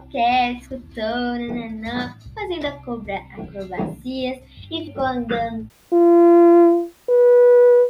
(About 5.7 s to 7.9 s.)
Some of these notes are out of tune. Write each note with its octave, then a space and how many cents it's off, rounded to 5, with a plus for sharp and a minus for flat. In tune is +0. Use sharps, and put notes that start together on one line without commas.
F4 -35
B4 -20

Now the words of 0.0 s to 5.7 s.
quieto, escutou, nananã, fazendo acrobacias e ficou andando